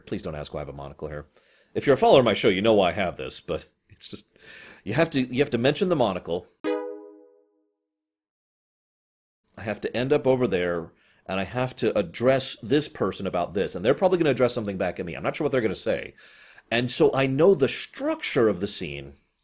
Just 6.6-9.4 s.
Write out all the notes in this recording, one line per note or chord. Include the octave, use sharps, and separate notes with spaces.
D#4 G#4 B4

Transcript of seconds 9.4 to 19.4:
I have to end up over there, and I have to address this person about this, and they're probably going to address something back at me. I'm not sure what they're going to say, and so I know the structure of the scene,